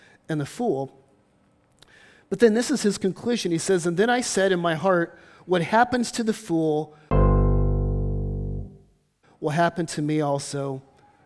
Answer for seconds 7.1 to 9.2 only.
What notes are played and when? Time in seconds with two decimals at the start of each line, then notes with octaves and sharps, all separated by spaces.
7.11 G1 C5